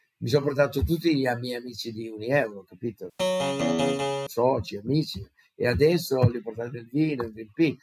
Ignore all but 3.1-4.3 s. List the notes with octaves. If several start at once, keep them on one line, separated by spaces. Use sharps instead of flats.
F#3
C#3
E2
C#3
C#3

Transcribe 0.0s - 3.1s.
mi sono portato tutti i miei amici di Unieuro, capito?